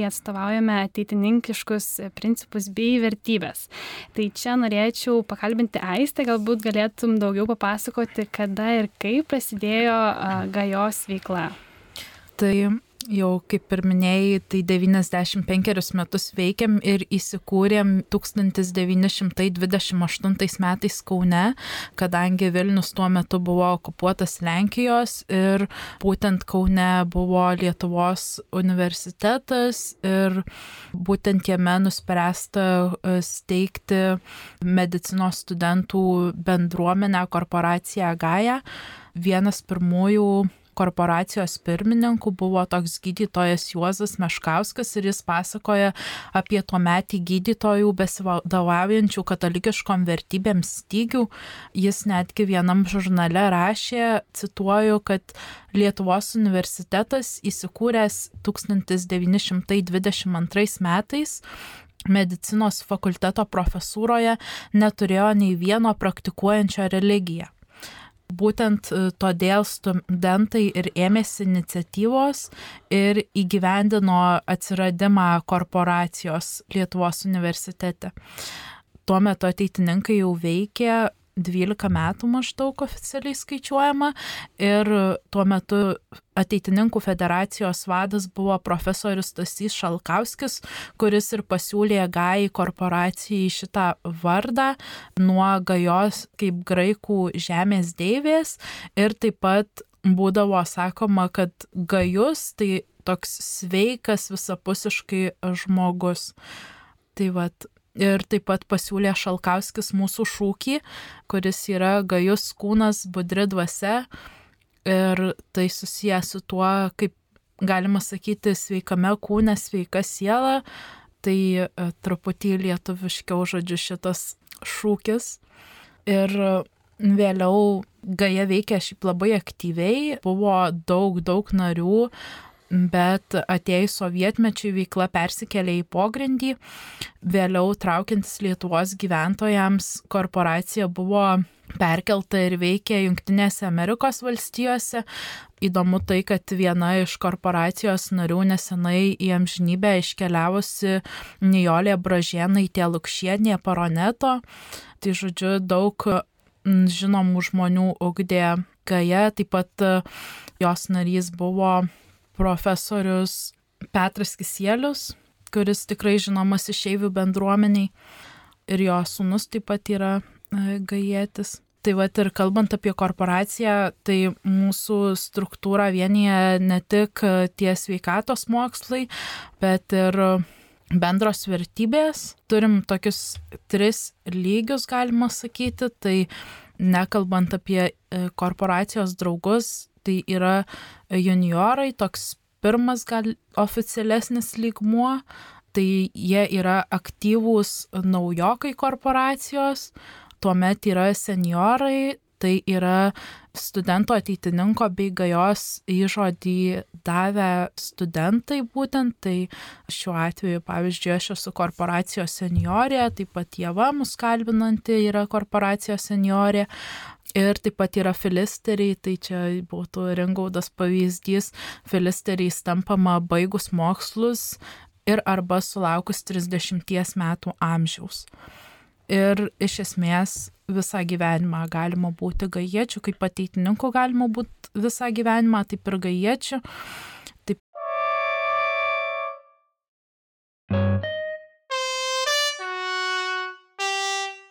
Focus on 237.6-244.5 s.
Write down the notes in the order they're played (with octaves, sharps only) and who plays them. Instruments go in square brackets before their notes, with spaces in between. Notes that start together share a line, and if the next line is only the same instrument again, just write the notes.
[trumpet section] C#5 D5 E5 D6
[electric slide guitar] G2 C#5
D#5
[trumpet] C5
D5
F#4
G4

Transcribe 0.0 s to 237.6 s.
atstovaujame ateitininkiškus principus bei vertybės. Tai čia norėčiau pakalbinti Aistę, galbūt galėtum daugiau papasakoti, kada ir kaip prasidėjo gajos veikla. Tai jau kaip ir minėjai, tai 95 metus veikiam ir įsikūrėm 1928 metais Kaune, kadangi Vilnius tuo metu buvo okupuotas Lenkijos ir būtent Kaune buvo Lietuvos universitetas ir būtent jame nuspręsta e, steigti medicinos studentų bendruomenę korporaciją Gaja. Vienas pirmųjų korporacijos pirmininku buvo toks gydytojas Juozas Meškauskas ir jis pasakoja apie tuo metį gydytojų besivadovaujančių katalikiškom vertybėm stygių. Jis netgi vienam žurnale rašė, cituoju, kad Lietuvos universitetas įsikūręs 1922 metais medicinos fakulteto profesūroje neturėjo nei vieno praktikuojančio religiją. Būtent e, todėl studentai ir ėmėsi iniciatyvos ir įgyvendino atsiradimą korporacijos Lietuvos universitete. Tuo metu ateitininkai jau veikė 12 metų maždaug oficialiai skaičiuojama ir tuo metu ateitininkų federacijos vadas buvo profesorius Tasys Šalkauskis, kuris ir pasiūlė gai korporacijai šitą vardą nuo gajos kaip graikų žemės deivės ir taip pat būdavo sakoma, kad gajus tai toks sveikas visapusiškai žmogus. Tai vad, Ir taip pat pasiūlė Šalkauskis mūsų šūkį, kuris yra gajus kūnas, budri dvasia. Ir tai susijęs su tuo, kaip galima sakyti, sveikame kūne, sveika siela. Tai e, truputį lietuviškiau žodžiu šitas šūkis. Ir vėliau Gaja veikia šiaip labai aktyviai, buvo daug, daug narių, bet atėjus sovietmečiui veikla persikėlė į pogrindį. Vėliau traukiantis Lietuvos gyventojams korporacija buvo perkelta ir veikia Junktinėse Amerikos valstijose. Įdomu tai, kad viena iš korporacijos narių nesenai į amžinybę iškeliavusi Nijolė Bražėnaitė Lukšienė Paroneto. Tai žodžiu, daug žinomų žmonių ugdė Gaja, taip pat jos narys buvo profesorius Petras Kisielius, kuris tikrai žinomas išeivių bendruomeniai ir jo sunus taip pat yra e, gajėtis. Tai va ir kalbant apie korporaciją, tai mūsų struktūra vienyje ne tik tie sveikatos mokslai, bet ir bendros vertybės. Turim tokius tris lygius, galima sakyti. Tai nekalbant apie e, korporacijos draugus, tai yra juniorai, toks pirmas gal oficialesnis lygmuo, tai jie yra aktyvūs naujokai korporacijos, tuomet yra seniorai, tai yra studento ateitininko bei gajos įžodį davę studentai būtent, tai šiuo atveju, pavyzdžiui, aš esu korporacijos seniorė, taip pat Jėva mus kalbinanti yra korporacijos seniorė, Ir taip pat yra filisteriai, tai čia būtų ringaudas pavyzdys, filisteriais tampama baigus mokslus ir arba sulaukus 30 metų amžiaus. Ir iš esmės visą gyvenimą galima būti gajiečių, kaip ateitininkų galima būti visą gyvenimą, taip ir gajiečių. Taip